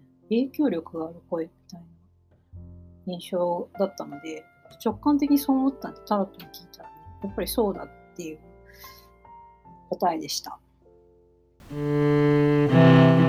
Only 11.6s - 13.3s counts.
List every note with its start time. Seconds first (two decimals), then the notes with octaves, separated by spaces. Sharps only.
11.74 D3
12.70 C3 E3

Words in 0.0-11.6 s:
影響力がある声みたいな印象だったので、直感的にそう思ったんで、タロットに聞いたらね、やっぱりそうだっていう答えでした。